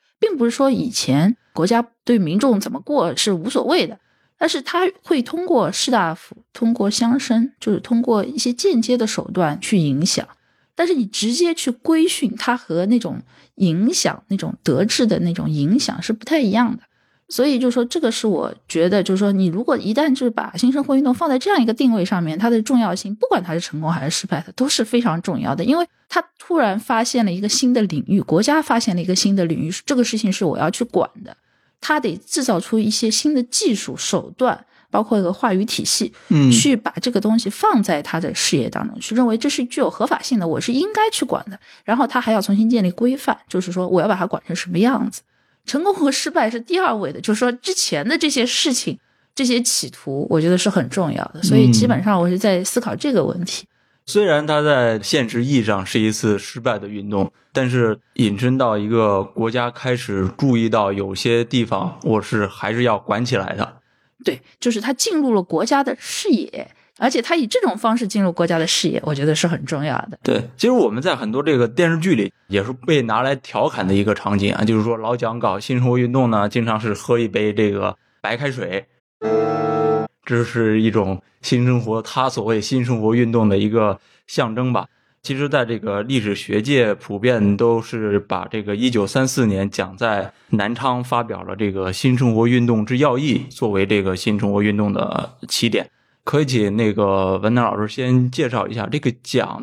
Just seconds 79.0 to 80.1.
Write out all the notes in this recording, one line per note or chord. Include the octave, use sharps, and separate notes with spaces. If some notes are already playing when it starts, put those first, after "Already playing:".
A2 D#3 A3 A#3 A4 E5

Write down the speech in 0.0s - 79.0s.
并不是说以前国家对民众怎么过是无所谓的，但是他会通过士大夫、通过乡绅，就是通过一些间接的手段去影响。但是你直接去规训他和那种影响、那种德治的那种影响是不太一样的。所以就说这个是我觉得，就是说你如果一旦就是把新生活运动放在这样一个定位上面，它的重要性，不管它是成功还是失败，它都是非常重要的，因为它突然发现了一个新的领域，国家发现了一个新的领域，这个事情是我要去管的，它得制造出一些新的技术手段，包括一个话语体系，嗯，去把这个东西放在他的事业当中去，认为这是具有合法性的，我是应该去管的，然后他还要重新建立规范，就是说我要把它管成什么样子。成功和失败是第二位的，就是说之前的这些事情、这些企图，我觉得是很重要的。所以基本上我是在思考这个问题。虽然它在现实意义上是一次失败的运动，但是引申到一个国家开始注意到有些地方，我是还是要管起来的。对，就是它进入了国家的视野。而且他以这种方式进入国家的视野，我觉得是很重要的。对，其实我们在很多这个电视剧里也是被拿来调侃的一个场景啊，就是说老蒋搞新生活运动呢，经常是喝一杯这个白开水，